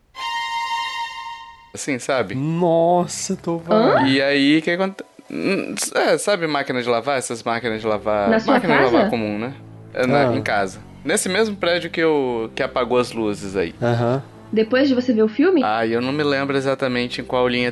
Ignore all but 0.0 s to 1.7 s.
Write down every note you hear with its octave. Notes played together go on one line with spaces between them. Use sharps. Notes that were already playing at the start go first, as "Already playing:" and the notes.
A#5 C6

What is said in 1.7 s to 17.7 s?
assim, sabe? nossa, Tovar. E aí o que acontece? É, sabe máquina de lavar, essas máquinas de lavar, Na sua máquina de casa? lavar comum, né? É, na- Ah. em casa. Nesse mesmo prédio que eu que apagou as luzes aí. Aham. Depois de você ver o filme, Ah, eu não me lembro exatamente em qual linha